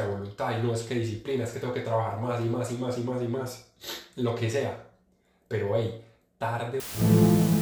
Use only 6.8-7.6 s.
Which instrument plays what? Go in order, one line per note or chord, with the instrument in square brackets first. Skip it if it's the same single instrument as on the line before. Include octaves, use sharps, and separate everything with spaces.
[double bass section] G1 A2 E3 F3 G#3 A3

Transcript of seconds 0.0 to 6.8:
de voluntad y no es que disciplina, es que tengo que trabajar más y más y más y más y más, lo que sea. Pero, hey, tarde